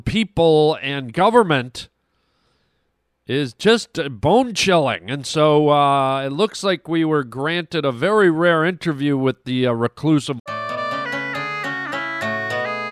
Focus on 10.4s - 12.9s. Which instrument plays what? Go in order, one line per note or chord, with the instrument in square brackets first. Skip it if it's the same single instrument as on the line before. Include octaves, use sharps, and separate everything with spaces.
[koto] A2 A3 [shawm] D5
[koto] B2 B3
[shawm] D5
[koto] C#3 C#4
[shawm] B4
[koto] C#3 C#4
[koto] D3 D4 [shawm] G#4
[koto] C#3 C#4 [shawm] F#4
[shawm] D4
[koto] C#3 C#4 [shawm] E4
[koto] A2 A3 [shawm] F#4
[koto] B2 B3
[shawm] G#4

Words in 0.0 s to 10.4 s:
people and government is just bone chilling. And so uh, it looks like we were granted a very rare interview with the uh, reclusive